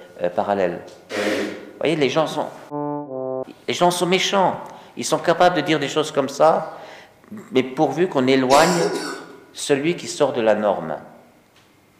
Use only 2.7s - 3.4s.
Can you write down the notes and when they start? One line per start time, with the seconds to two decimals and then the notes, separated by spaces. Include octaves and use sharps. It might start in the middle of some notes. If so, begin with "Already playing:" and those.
Already playing: D3
3.08 C3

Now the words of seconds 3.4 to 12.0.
les gens sont méchants. Ils sont capables de dire des choses comme ça, mais pourvu qu'on éloigne celui qui sort de la norme.